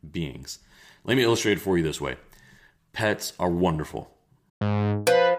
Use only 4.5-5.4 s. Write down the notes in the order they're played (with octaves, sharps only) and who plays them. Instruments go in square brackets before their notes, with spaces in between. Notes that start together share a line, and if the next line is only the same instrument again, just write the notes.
[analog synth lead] G#2
[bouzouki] F3 [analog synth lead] B4